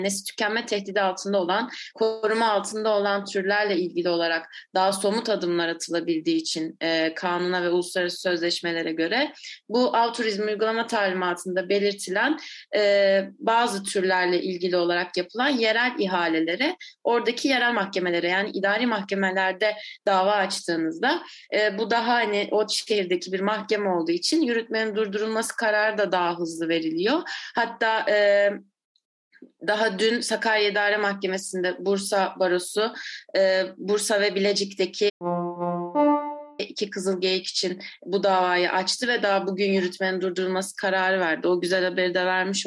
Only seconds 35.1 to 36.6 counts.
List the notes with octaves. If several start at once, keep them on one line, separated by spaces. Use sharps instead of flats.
F3
F3
D4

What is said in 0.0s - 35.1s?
nesli tükenme tehdidi altında olan, koruma altında olan türlerle ilgili olarak daha somut adımlar atılabildiği için e, kanuna ve uluslararası sözleşmelere göre bu av turizmi uygulama talimatında belirtilen e, bazı türlerle ilgili olarak yapılan yerel ihalelere oradaki yerel mahkemelere yani idari mahkemelerde dava açtığınızda e, bu daha hani o şehirdeki bir mahkeme olduğu için yürütmenin durdurulması kararı da daha hızlı veriliyor. Hatta e, daha dün Sakarya İdare Mahkemesi'nde Bursa Barosu, e, Bursa ve Bilecik'teki